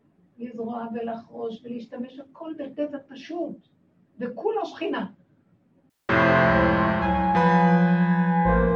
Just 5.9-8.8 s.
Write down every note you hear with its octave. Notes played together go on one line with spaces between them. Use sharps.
F2 A2 C3 E4 C5 C#5
C#2
F#3 G#5
F3 B4 B5
A1 A#3 C5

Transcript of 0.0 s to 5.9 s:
לזרוע ולחרוש ולהשתמש הכל בטבע פשוט, וכולו שכינה.